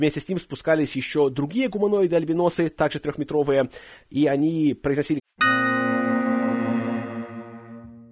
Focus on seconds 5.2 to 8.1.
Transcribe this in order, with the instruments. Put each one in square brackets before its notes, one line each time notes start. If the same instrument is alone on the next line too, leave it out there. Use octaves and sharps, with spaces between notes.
[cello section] A#2 [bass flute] C4 [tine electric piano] D#6 F#6 A#6